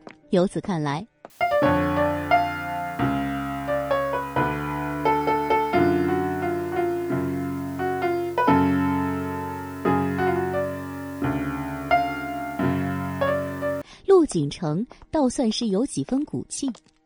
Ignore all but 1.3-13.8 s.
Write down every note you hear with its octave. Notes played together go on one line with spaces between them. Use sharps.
F5
D5
F2 D3 C#5
D5
F5
C#2 C#3
D5
C#5
B4
D2 D3 B4
A4
A4
A4
F#2 D3 F4
F#4
F4
F#4
F4
F#2 C#3
F#4
F4
B4
F#2 C#3 A4
F#2 C#3 G#4
F#4
F4
F#4
D5
D2 C#3
F5
F#2 C#3
C#5
D5
D5